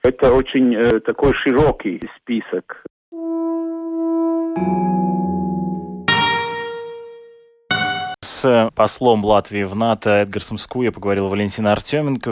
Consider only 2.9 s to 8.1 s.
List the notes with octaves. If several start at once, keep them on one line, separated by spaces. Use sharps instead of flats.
E4
E4
E2 F#3 F4 G#5
E2
A#4
F#5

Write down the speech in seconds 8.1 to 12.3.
С послом Латвии в НАТО Эдгарсом Ску я поговорил Валентина Артеменко.